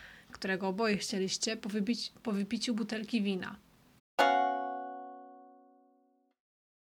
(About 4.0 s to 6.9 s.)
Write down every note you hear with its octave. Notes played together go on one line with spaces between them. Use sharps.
B3 C#4 F#4 F5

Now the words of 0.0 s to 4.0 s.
którego oboje chcieliście po, wypici, po wypiciu butelki wina.